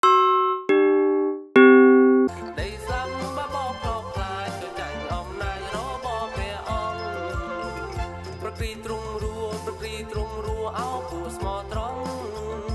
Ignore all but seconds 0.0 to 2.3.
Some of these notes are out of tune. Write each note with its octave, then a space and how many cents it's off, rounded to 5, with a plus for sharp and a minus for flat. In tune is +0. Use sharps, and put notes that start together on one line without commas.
F#4 +20 C6 +35 E6 +0
D4 +40 G4 +0
C4 -20 G4 +0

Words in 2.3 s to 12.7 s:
ដីស្លាប់បបោកោខ្លាចទៅចាញ់អំណាចរបស់ព្រះអង្គប្រគីទ្រង់រួប្រគីទ្រង់រួអោពូស្មោត្រង់